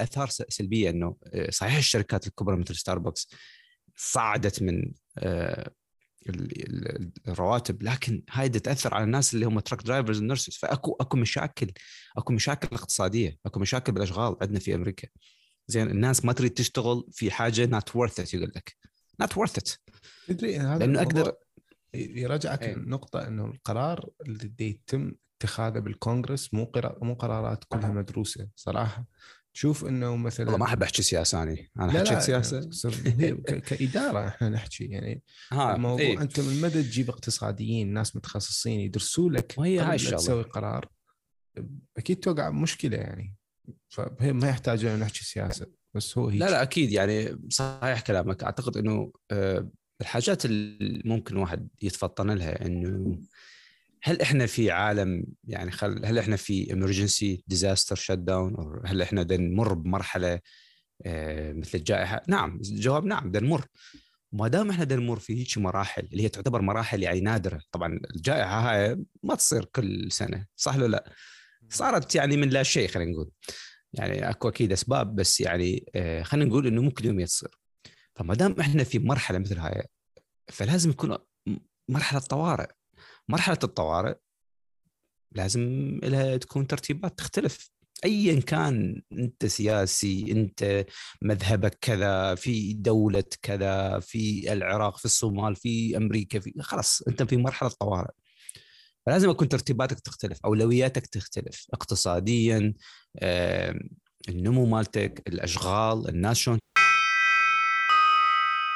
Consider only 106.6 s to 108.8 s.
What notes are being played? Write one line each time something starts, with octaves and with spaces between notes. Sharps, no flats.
E6 G6 B6 C#7 D#7
D#6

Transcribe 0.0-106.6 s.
آثار سلبية إنه آه، صحيح الشركات الكبرى مثل ستاربكس صعدت من آه، الرواتب لكن هاي تأثر على الناس اللي هم truck drivers و nurses فاكو أكو مشاكل. أكو مشاكل اقتصادية. أكو مشاكل بالأشغال عندنا في أمريكا. زين الناس ما تريد تشتغل في حاجة not worth يقول لك. not worth it تدري هذا لأنه أقدر يرجعك أيه. النقطة إنه القرار اللي يتم اتخاذه بالكونغرس مو مو قرارات كلها مدروسة صراحة. تشوف إنه مثلا والله ما أحب أحكي سياسة أنا. أنا حكيت سياسة. كإدارة إحنا نحكي يعني ها الموضوع إيه؟ أنت من مدى تجيب اقتصاديين ناس متخصصين يدرسوا لك وهي هاي الشغلة. تسوي قرار أكيد توقع مشكلة يعني. فهي ما يحتاج ان نحكي سياسة بس هو هيك. لا لا أكيد يعني صحيح كلامك. أعتقد إنه آه، الحاجات اللي ممكن واحد يتفطن لها إنه هل إحنا في عالم يعني خل هل إحنا في emergency disaster shut down أو هل إحنا نمر بمرحلة آه، مثل الجائحة؟ نعم الجواب نعم نمر. ما دام إحنا نمر في هيك مراحل اللي هي تعتبر مراحل يعني نادرة طبعا الجائحة هاي ما تصير كل سنة صح ولا لا؟ صارت يعني من لا شيء خلينا نقول. يعني أكو أكيد أسباب بس يعني آه، خلينا نقول إنه ممكن يوم تصير فما دام إحنا في مرحلة مثل هاي فلازم يكون مرحلة طوارئ. مرحلة الطوارئ لازم لها تكون ترتيبات تختلف. ايا كان أنت سياسي أنت مذهبك كذا في دولة كذا في العراق في الصومال في أمريكا في خلاص أنت في مرحلة طوارئ. فلازم يكون ترتيباتك تختلف أولوياتك تختلف اقتصاديا النمو مالتك الأشغال الناس شلون